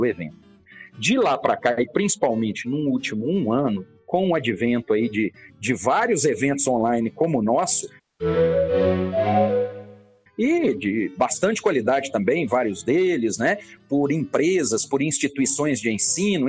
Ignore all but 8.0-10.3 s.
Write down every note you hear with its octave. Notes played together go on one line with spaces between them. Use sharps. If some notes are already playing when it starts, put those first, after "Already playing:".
E2 E3 A4
B4
C#5
F#2 F#3 B4
F#4
G#2 G#3 E5
F#5
C#5
B4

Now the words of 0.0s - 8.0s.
evento. De lá para cá, e principalmente no último um ano, com o advento aí de, de vários eventos online como o nosso,